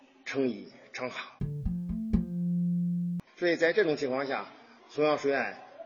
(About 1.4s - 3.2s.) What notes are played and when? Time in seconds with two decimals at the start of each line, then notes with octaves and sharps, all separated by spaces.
1.41 D3
1.65 F3
1.89 A3
2.13 F3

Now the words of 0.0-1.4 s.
程颐、程颢，